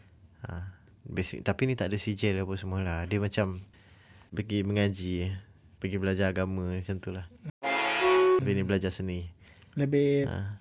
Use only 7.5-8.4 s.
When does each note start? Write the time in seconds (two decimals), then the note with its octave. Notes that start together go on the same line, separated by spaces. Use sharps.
7.63 D2 A2 C#3 F5
7.99 F#4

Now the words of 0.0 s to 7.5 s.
ha, basic. Tapi ni tak ada sijil apa semua lah Dia macam Pergi mengaji Pergi belajar agama Macam tu lah hmm.